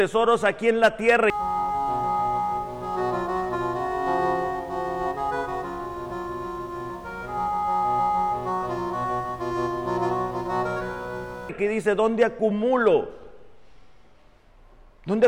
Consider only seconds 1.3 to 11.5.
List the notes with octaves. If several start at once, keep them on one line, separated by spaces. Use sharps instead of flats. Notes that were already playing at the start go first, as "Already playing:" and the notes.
Already playing: G#4
F#3
C#3
C#3
B2
F#3
B2
F#3
B2
B2
F#3 G#4
B2 F#4
F#3 F4
F#3 F#4
B2
F4
B2
C#3 F#4
C#3
F3
C#3
C#3
F3
F3 F#4
C#3
C#3
C#3 G#4
C#3 B4
C#3 F#4
F#3 F4
B2
B2
F#3 F4
B2
F#3
B2
B2
F#3
F#3 A#4
B2
G#4
F#3
F#3
F#3
B2
F#3
F#3
B2
F#3 F#4
B2
F4
F#3
B2 F#4
B2
B2
B2 F4
B2
B2
F#3 F4
B2 F4
F#4
F#3
F#3 F4
B2 F#4
F#3 A#4
C#5
F#3 B4
B2
F#3
F#3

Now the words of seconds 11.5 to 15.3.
y que dice, ¿dónde acumulo? ¿Dónde